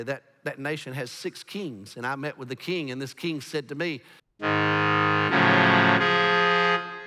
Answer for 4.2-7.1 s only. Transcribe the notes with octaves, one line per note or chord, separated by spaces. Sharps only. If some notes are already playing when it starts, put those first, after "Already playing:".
G#2 D#3
A2 C#3 F3 F#3
F3 G#4